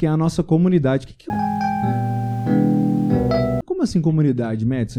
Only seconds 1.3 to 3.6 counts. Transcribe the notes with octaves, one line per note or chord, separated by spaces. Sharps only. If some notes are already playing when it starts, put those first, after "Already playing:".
Already playing: G#2 E3 G#3 G#5
G5
G5
A#2 G3 B3
C3 E3 G#3 B3 D4
C2 B2 G3 B3
E5